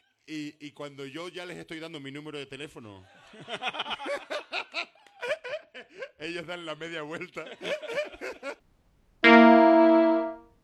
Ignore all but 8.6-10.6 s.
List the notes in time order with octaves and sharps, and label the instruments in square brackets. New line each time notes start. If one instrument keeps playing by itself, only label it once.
[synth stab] A#3 [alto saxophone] E4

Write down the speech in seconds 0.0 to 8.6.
y, y cuando yo ya les estoy dando mi número de teléfono, ellos dan la media vuelta.